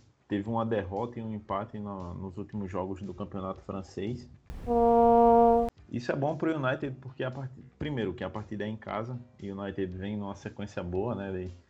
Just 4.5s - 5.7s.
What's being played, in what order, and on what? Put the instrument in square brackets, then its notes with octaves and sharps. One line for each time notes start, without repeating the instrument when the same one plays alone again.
[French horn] A#3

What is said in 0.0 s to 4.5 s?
Teve uma derrota e um empate no, nos últimos jogos do campeonato francês.